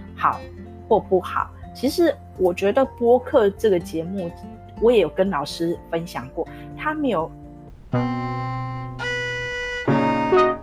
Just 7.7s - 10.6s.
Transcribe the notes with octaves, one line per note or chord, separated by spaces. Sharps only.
B2 C4
B4
A#2 C#3 D#4
F#4 D#5